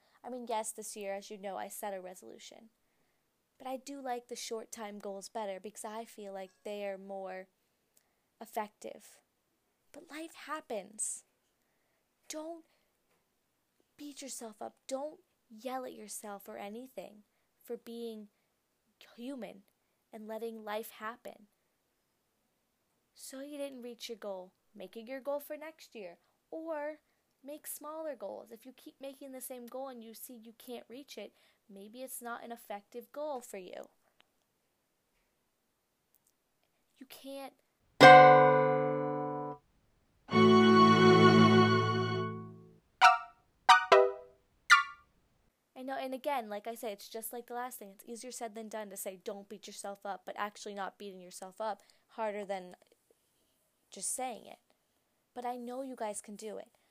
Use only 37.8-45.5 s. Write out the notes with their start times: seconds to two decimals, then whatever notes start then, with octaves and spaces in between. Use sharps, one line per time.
38.01 D3 B3 C5 F#5
40.32 A2 E3 A3 F#4 C#6 F#6
43.02 F5 F#5 A#5 D6 E6 F6
43.69 F#5 A#5 D6 D#6 F#6
43.92 G4 B4 D#5 E5
44.70 C#6 D6 F6 A6 B6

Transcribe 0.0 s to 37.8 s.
I mean, yes, this year, as you know, I set a resolution. But I do like the short time goals better because I feel like they are more effective. But life happens. Don't beat yourself up. Don't yell at yourself or anything for being human and letting life happen. So you didn't reach your goal, make it your goal for next year. Or make smaller goals. If you keep making the same goal and you see you can't reach it, maybe it's not an effective goal for you. You can't